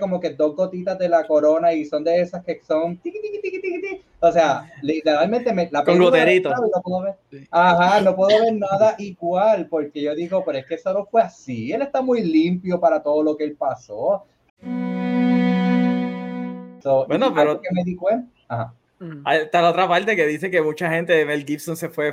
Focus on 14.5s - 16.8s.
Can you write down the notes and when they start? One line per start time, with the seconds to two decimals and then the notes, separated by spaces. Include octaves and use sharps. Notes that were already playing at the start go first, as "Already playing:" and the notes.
14.60 F#3 B3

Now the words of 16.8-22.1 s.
bueno, pero que me di cuenta. Ajá. Ahí Está la otra parte que dice que mucha gente de Mel Gibson se fue